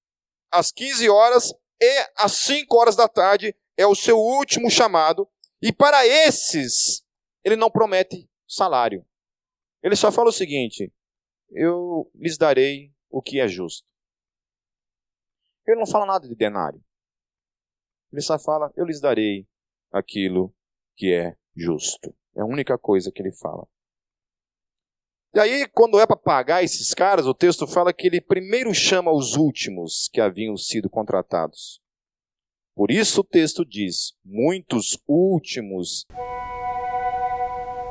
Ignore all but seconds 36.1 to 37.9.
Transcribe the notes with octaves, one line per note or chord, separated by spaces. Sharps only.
B4 F#5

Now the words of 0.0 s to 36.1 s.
às 15 horas e às 5 horas da tarde é o seu último chamado. E para esses, ele não promete salário. Ele só fala o seguinte: eu lhes darei o que é justo. Ele não fala nada de denário. Ele só fala: eu lhes darei aquilo que é justo. É a única coisa que ele fala. E aí, quando é para pagar esses caras, o texto fala que ele primeiro chama os últimos que haviam sido contratados. Por isso o texto diz: muitos últimos